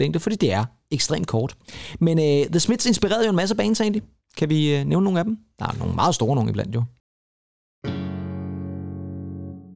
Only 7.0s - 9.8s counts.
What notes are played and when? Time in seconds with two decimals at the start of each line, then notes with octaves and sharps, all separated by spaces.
7.84 F#2 A2 C#3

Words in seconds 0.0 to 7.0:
længde, fordi det er ekstremt kort. Men øh, The Smiths inspirerede jo en masse bands egentlig. Kan vi øh, nævne nogle af dem? Der er nogle meget store nogle iblandt jo.